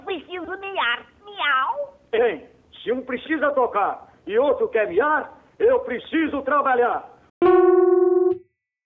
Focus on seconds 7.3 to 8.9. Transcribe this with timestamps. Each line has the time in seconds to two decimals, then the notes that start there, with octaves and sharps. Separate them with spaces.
7.42 F4 F#4